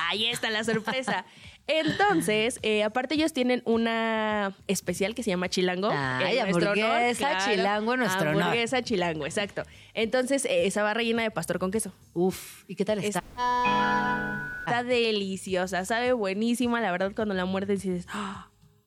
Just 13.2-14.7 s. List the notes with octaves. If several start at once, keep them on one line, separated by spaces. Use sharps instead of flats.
B3
D3 G#3 G#5
F6 F#6 G#6